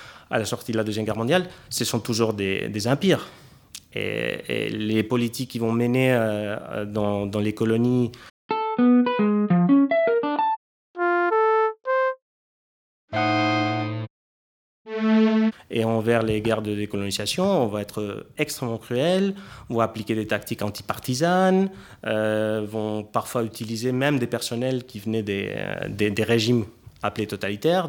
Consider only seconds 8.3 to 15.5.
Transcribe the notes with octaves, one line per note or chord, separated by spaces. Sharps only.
A4
B3
B4
G#3
F3
C#4
E5
A#4
D4
A5
F4
A4
C5
A2 D#4 C5 E5 F#5 D#6
A3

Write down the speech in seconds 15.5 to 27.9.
et envers les guerres de décolonisation, on va être extrêmement cruel, on va appliquer des tactiques antipartisanes, euh, vont parfois utiliser même des personnels qui venaient des, euh, régimes appelés totalitaires.